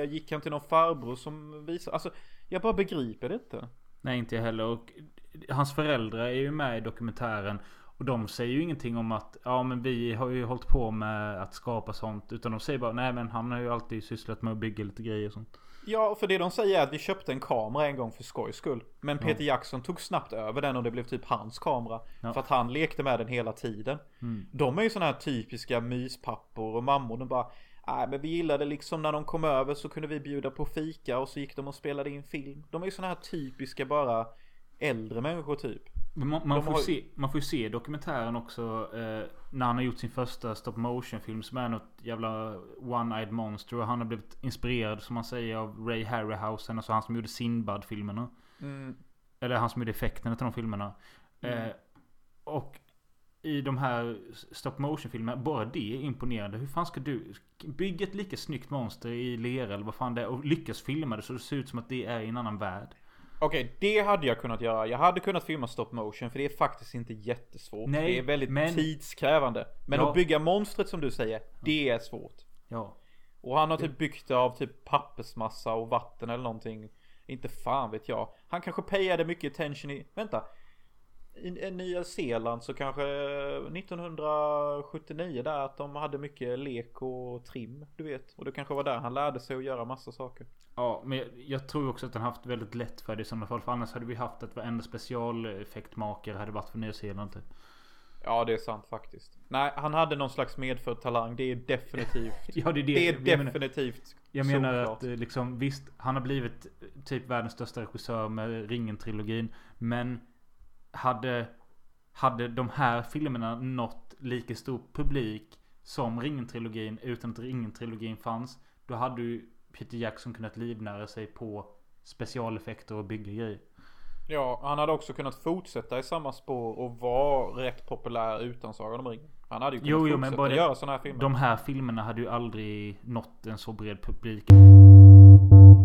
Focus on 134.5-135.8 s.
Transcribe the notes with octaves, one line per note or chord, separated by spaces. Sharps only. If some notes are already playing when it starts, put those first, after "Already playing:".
Already playing: G2
G2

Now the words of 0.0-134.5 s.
gick han till någon farbror som visar alltså jag bara begriper det inte. Nej, inte jag heller. Och hans föräldrar är ju med i dokumentären. Och de säger ju ingenting om att ja men vi har ju hållit på med att skapa sånt. Utan de säger bara nej men han har ju alltid sysslat med att bygga lite grejer och sånt. Ja, för det de säger är att vi köpte en kamera en gång för skojs skull. Men Peter Jackson tog snabbt över den och det blev typ hans kamera. Ja. För att han lekte med den hela tiden. Mm. De är ju sådana här typiska myspappor och mammor. De bara Nej men vi gillade liksom när de kom över så kunde vi bjuda på fika och så gick de och spelade in film. De är ju sådana här typiska bara äldre människor typ. Men man, man, får har- se, man får ju se dokumentären också eh, när han har gjort sin första stop motion film som är något jävla one-eyed monster. Och han har blivit inspirerad som man säger av Ray Harryhausen. Alltså han som gjorde Sinbad-filmerna. Mm. Eller han som gjorde effekterna till de filmerna. Eh, och i de här stop motion filmerna, bara det är imponerande. Hur fan ska du bygga ett lika snyggt monster i lera eller vad fan det är och lyckas filma det så det ser ut som att det är i en annan värld. Okej, det hade jag kunnat göra. Jag hade kunnat filma stop motion för det är faktiskt inte jättesvårt. Nej, det är väldigt men- tidskrävande. Men Ja. att bygga monstret som du säger, det är svårt. Ja. Och han har typ byggt det av typ pappersmassa och vatten eller någonting. Inte fan vet jag. Han kanske payade mycket attention i... Vänta. I, i Nya Zeeland så kanske 1979 där att de hade mycket lek och trim. Du vet. Och det kanske var där han lärde sig att göra massa saker. Ja, men jag, jag tror också att han haft väldigt lätt för det i sådana fall. För annars hade vi haft att varenda specialeffektmakare hade varit från Nya Zeeland typ. Ja det är sant faktiskt. Nej han hade någon slags medfödd talang. Det är definitivt. Ja, det är det. Det är jag menar- definitivt Jag menar solklart. att eh, liksom visst, han har blivit eh, typ världens största regissör med Ringen-trilogin. Men hade, hade de här filmerna nått lika stor publik som Ringen-trilogin utan att Ringen-trilogin fanns. Då hade ju Peter Jackson kunnat livnära sig på specialeffekter och bygga grejer. Ja, han hade också kunnat fortsätta i samma spår och vara rätt populär utan Sagan om ringen. Han hade ju kunnat Jo, jo, fortsätta men bara göra sådana här filmer. De här filmerna hade ju aldrig nått en så bred publik.